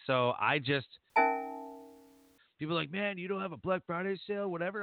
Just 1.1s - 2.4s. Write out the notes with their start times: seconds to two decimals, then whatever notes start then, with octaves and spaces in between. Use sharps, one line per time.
1.16 C#4 D#4 A#4 E5 G#5 A5